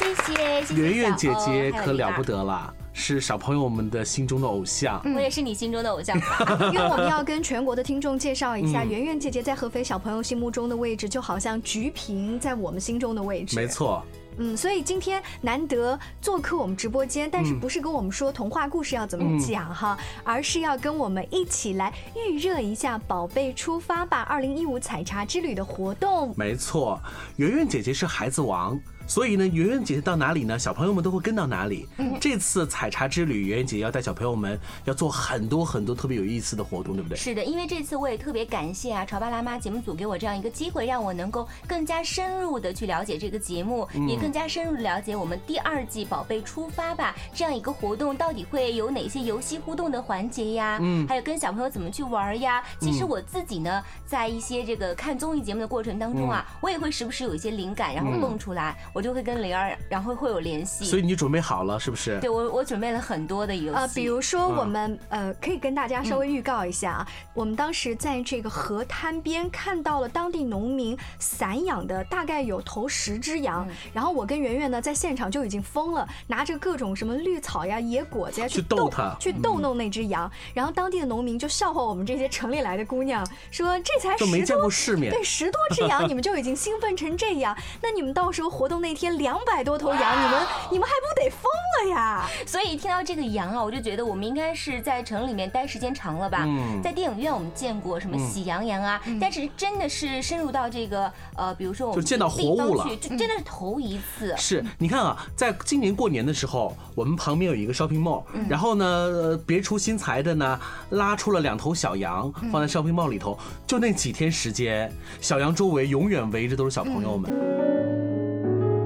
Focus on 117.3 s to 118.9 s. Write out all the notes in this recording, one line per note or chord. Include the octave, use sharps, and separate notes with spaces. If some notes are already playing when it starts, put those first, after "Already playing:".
Already playing: C#3 B3 C#4
F#3 C#4
D4
A2
G#3
A2 F#4
G#4